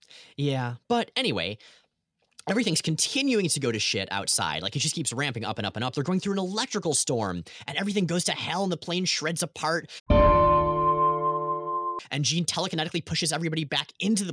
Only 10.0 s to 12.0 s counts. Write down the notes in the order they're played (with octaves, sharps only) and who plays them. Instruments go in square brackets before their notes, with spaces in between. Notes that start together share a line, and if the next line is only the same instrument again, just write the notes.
[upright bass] D#3 [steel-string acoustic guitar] F4 A4 D5 [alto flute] C6